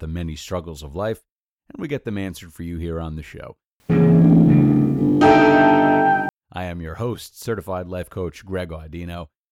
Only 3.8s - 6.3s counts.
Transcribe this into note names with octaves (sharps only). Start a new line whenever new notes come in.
C#3 E3 A#3 C4
D1
C#3 G3
G1
D#4 A4 E5 G5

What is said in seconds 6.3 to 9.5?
I am your host, certified life coach Greg Audino.